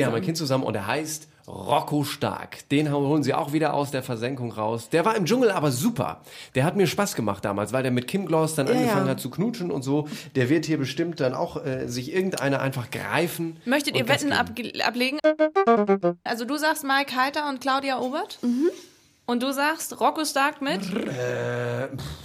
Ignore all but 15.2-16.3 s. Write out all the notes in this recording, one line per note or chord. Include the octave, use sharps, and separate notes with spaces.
D#4
D#4
G4
A#3
G#3
G3
F3